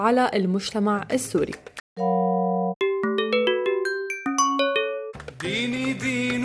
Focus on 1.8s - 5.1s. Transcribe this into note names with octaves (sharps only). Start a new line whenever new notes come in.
F#3 A#4 C#5 F5 F#5 B5
G4
A3
A4
B4
F#4
G4
G6
D7
C#4
C#6
C#5
A4